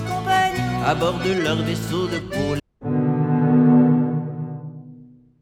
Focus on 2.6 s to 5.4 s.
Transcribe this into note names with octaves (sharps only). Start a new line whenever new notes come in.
B2 D3 D#3 B3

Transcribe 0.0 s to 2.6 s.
compagnons. À bord de leur vaisseau de pôle